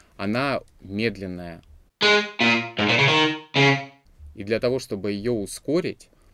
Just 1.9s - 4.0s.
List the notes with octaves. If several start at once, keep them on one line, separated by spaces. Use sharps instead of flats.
G#3
A#2
G#2
A#2
C#3
D#3
C#3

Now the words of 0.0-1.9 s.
она медленная.